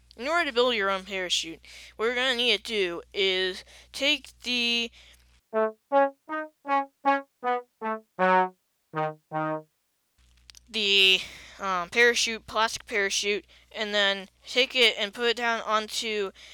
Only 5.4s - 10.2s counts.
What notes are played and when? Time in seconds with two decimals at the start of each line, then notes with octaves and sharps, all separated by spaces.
5.54 A3
5.91 C#4
6.29 D#4
6.67 C#4
7.05 C#4
7.43 B3
7.81 A3
8.19 F#3
8.94 D#3
9.32 D#3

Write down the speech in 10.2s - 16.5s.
the um, parachute, plastic parachute, and then take it and put it down onto